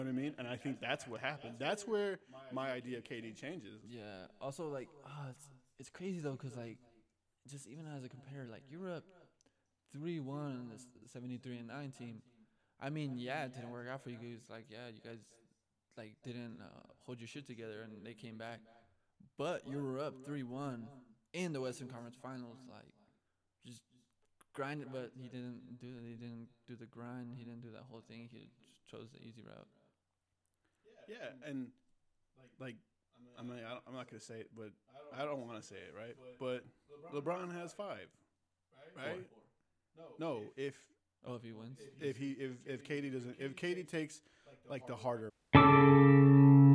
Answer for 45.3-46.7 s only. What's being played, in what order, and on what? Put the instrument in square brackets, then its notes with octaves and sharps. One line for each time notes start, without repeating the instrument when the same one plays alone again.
[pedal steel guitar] C#3 A4 D6 E6